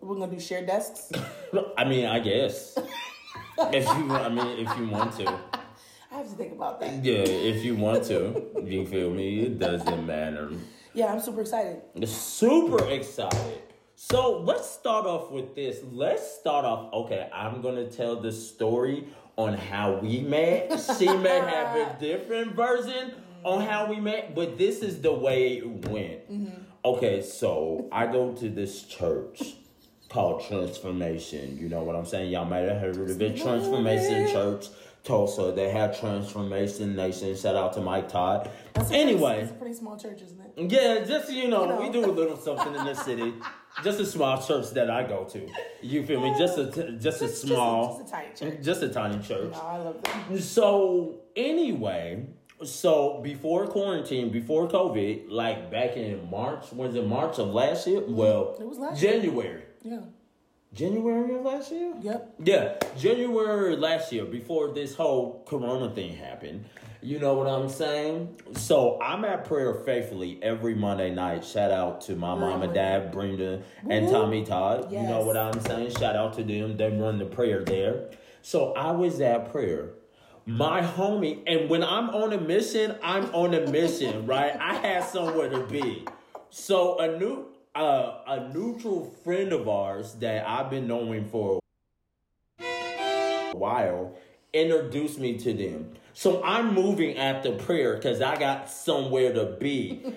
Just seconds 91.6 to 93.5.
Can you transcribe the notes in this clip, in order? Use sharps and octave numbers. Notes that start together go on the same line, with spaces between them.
F4 B4
E4 G4 G5